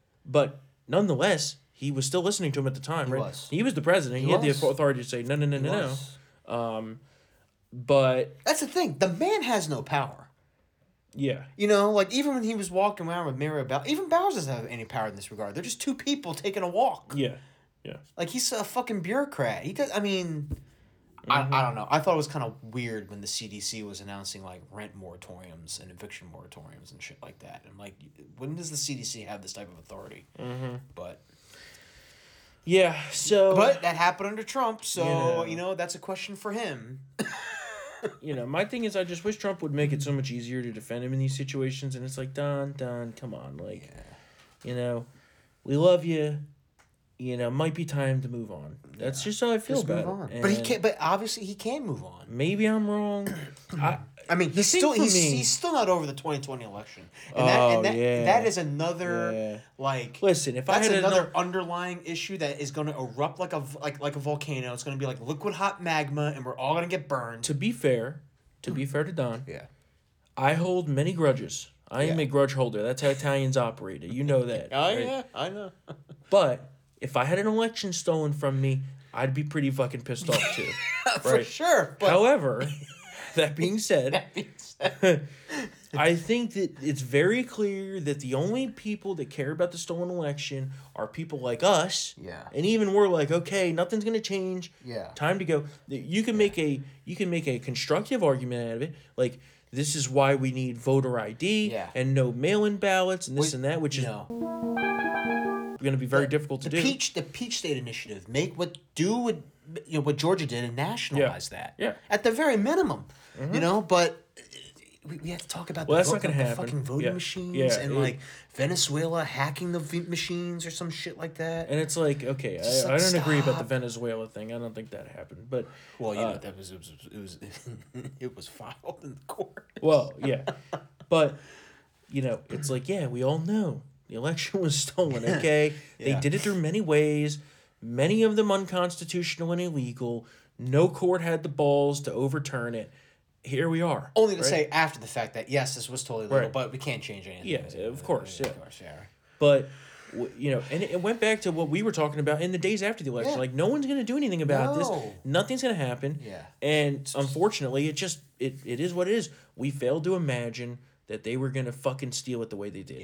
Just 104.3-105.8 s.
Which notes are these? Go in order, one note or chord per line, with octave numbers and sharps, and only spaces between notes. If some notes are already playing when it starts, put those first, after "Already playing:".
Already playing: A#3
E4
A#3
G5
G4 G#5
G#5
E4
G5
A#3 G#5
G4